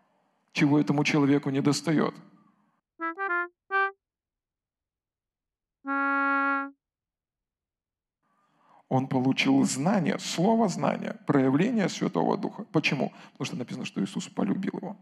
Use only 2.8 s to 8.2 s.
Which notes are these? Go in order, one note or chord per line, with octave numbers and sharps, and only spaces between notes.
E4
G4
F4
G4
C#4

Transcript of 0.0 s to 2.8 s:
чего этому человеку не достает?